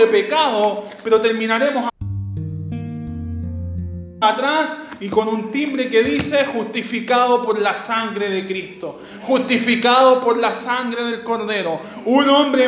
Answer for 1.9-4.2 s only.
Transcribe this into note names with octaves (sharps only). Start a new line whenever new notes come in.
G2
D#3
A#3
F2
F3
F3